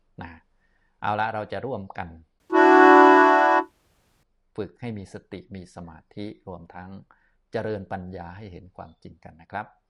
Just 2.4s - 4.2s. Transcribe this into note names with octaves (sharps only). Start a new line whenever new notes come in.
D4 E4 F#4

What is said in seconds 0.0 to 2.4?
นะเอาละเราจะร่วมกัน